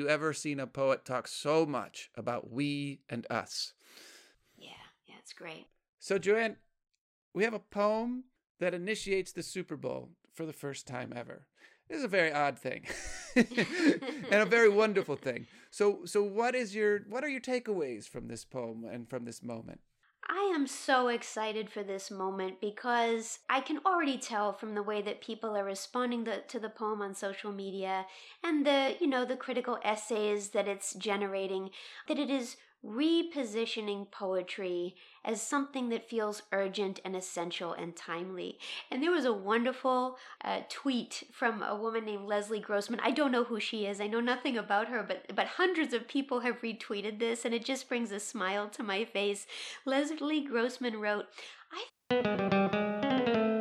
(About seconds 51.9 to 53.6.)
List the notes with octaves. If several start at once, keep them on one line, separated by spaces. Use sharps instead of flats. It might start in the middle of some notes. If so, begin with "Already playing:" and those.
B3
G#3
G3
G3
G#3
C#4
C4
B3
A#3
A3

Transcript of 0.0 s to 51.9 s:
you ever seen a poet talk so much about we and us? Yeah, yeah, it's great. So, Joanne, we have a poem that initiates the Super Bowl for the first time ever. This is a very odd thing and a very wonderful thing. So, so what is your what are your takeaways from this poem and from this moment? I am so excited for this moment because I can already tell from the way that people are responding the, to the poem on social media and the, you know, the critical essays that it's generating that it is repositioning poetry as something that feels urgent and essential and timely. And there was a wonderful uh, tweet from a woman named Leslie Grossman. I don't know who she is. I know nothing about her, but but hundreds of people have retweeted this and it just brings a smile to my face. Leslie Grossman wrote, I